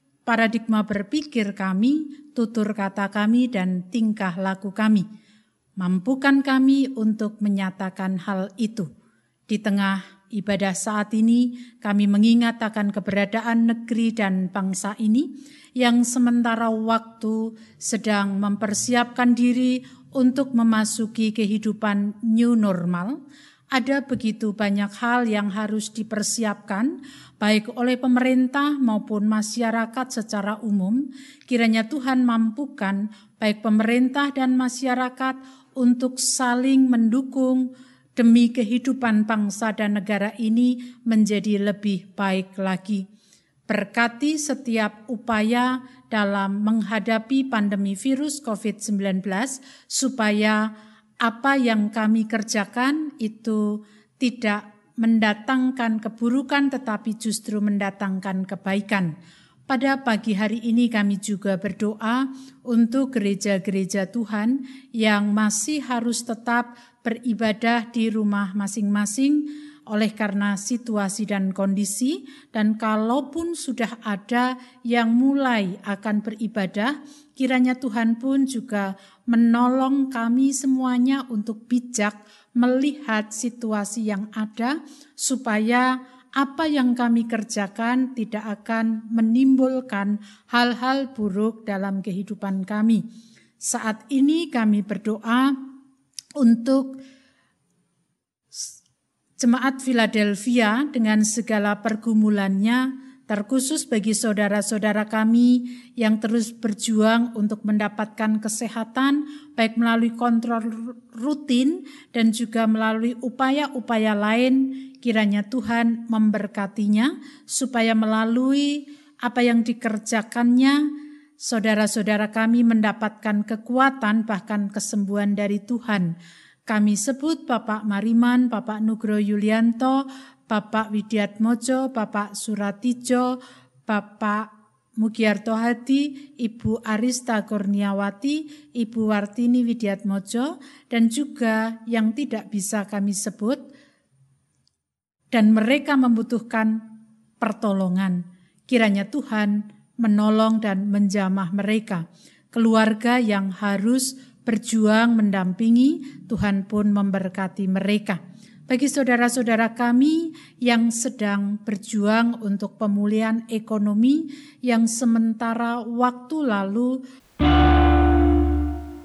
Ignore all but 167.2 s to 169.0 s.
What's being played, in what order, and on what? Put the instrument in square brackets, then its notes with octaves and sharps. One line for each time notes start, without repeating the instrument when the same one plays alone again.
[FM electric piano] D2 [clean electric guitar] D4 F4 F#5